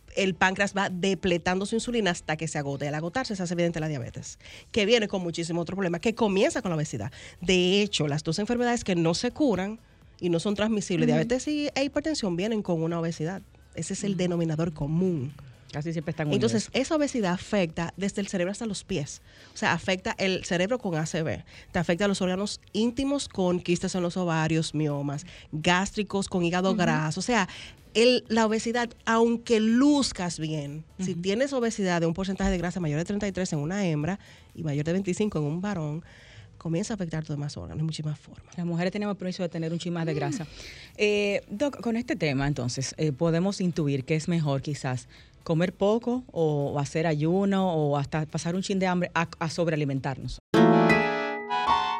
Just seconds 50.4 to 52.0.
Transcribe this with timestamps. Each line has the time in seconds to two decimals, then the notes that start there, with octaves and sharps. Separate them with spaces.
50.54 E3 F#3 A3 A#3 F4
50.71 D4 E5 G#5
50.89 G#4 B6
51.50 F#5 G#5 B5
51.67 F#5 A5 A#5 C6 C#6